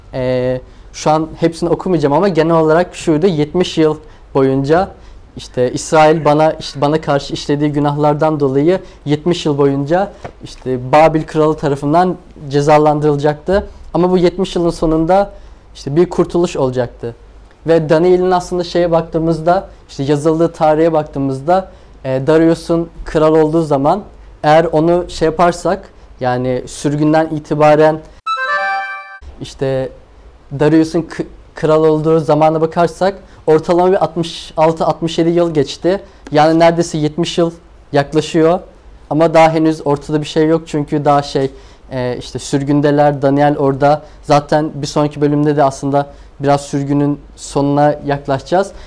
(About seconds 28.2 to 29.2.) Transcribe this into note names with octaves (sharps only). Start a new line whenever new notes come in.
E6
C5
D5
G5